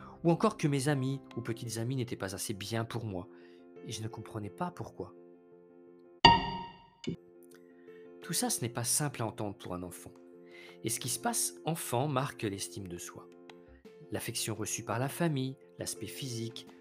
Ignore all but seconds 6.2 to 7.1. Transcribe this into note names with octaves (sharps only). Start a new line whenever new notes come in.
A#5